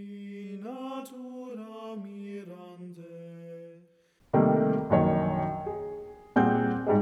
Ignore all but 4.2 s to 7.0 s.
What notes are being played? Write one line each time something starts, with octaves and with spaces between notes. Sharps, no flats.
C3 D#3 G3 A3 A#3
A#1 F#2 D#3 C#5
G#4
A#2 G3 C4 G#4 F#5 G6
G#2 G3 G#3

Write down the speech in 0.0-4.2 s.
natura mirante